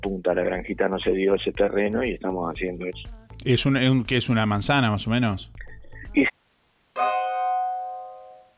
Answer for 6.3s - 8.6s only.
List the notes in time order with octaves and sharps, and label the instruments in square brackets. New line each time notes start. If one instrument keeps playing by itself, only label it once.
[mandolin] C5 D#5 F#5